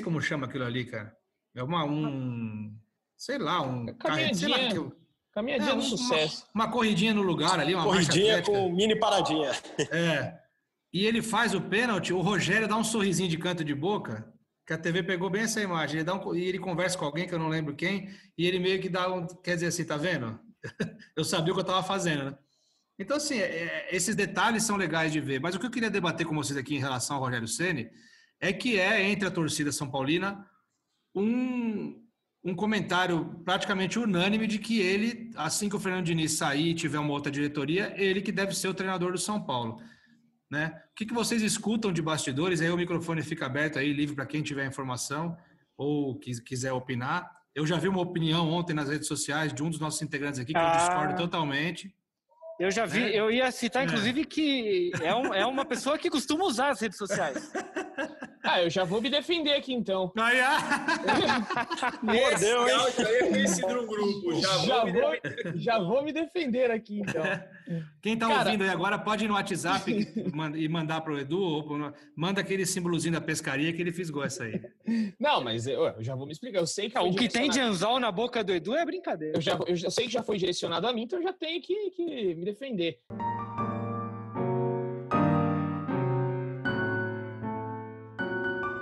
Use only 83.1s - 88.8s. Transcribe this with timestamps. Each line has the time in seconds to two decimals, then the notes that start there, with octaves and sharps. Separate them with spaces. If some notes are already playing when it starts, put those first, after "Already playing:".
Already playing: A2 G3 A#3
83.20 A#5
83.39 D6
83.57 A2 G3 A#3 D6
84.35 C3 F#3 A#3
85.11 G2 D#3 G3 A#3 D#6
85.88 C3 F#3 C4
86.65 A2 F#3 C4 F#6
87.42 A2 A3 C4
88.19 A#2 F#3 C4 F#6
88.44 F#6
88.63 D6